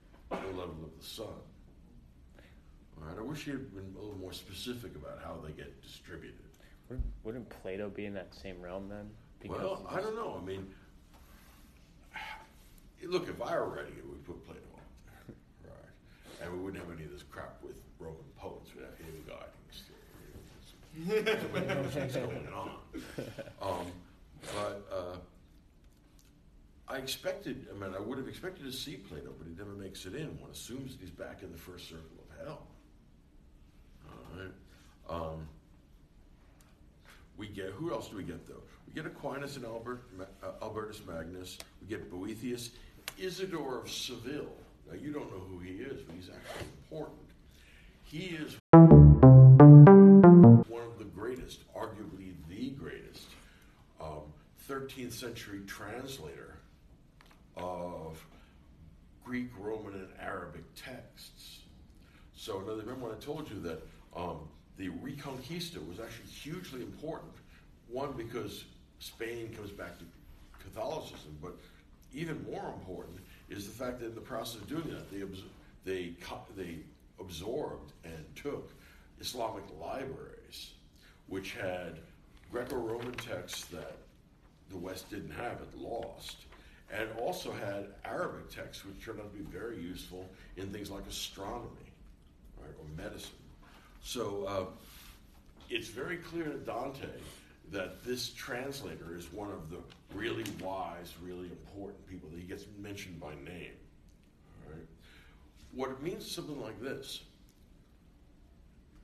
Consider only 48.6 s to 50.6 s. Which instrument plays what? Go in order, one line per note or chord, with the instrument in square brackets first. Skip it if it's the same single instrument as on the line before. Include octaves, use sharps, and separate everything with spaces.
[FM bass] E3
D2
C3
D3
G3
F3
A#2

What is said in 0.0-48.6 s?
the level of the sun. All right, I wish he had been a little more specific about how they get distributed. Wouldn't, wouldn't Plato be in that same realm then? well, I don't know. I mean, look, if I were writing it, we'd put Plato on there, right? And we wouldn't have any of this crap with Roman poets. We'd have him guiding. Nobody knows what's going on. Um, but uh, I expected, I mean, I would have expected to see Plato, but he never makes it in. One assumes that he's back in the first circle of hell. All right. Um, we get who else do we get though? We get Aquinas and Albert, uh, Albertus Magnus. We get Boethius, Isidore of Seville. Now you don't know who he is, but he's actually important. He is